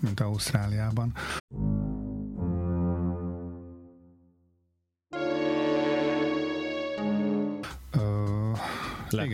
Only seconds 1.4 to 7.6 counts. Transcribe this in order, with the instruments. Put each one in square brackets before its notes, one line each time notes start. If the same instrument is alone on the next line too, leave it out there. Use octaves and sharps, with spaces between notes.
[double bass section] G#1
F2
[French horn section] D#2 D#4 [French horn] D3 [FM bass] F4 [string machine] C#5
[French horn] G#2 [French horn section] D3 D4 [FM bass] G#3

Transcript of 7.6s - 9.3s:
Ö, Lehet igen.